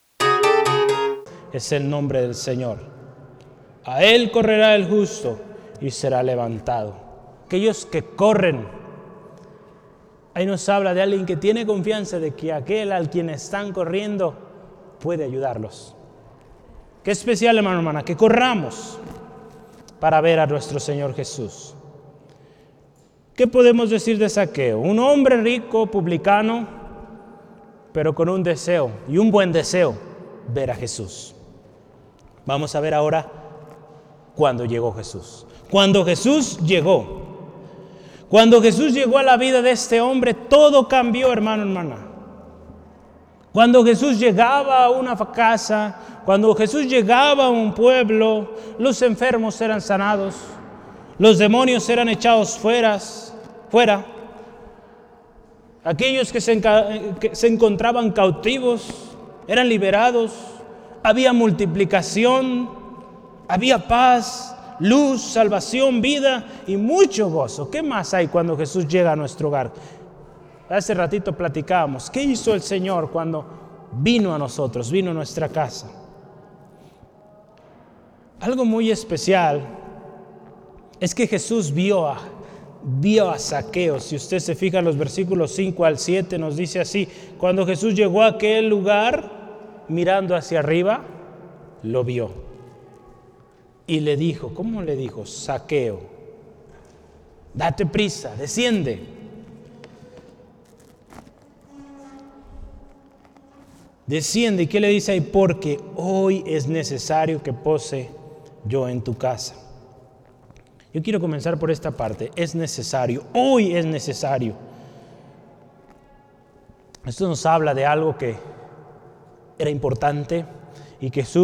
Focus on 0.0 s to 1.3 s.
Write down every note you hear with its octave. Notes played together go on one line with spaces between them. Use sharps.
C#3 F#4 G#4
G4 A4
C#3 F#4 G#4
G#4 A#4